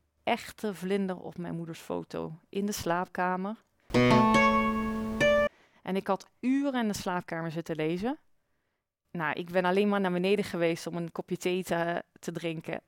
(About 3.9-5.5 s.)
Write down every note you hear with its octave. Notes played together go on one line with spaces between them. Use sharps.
B2
A3
C#5
D5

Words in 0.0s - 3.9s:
echte vlinder op mijn moeders foto in de slaapkamer.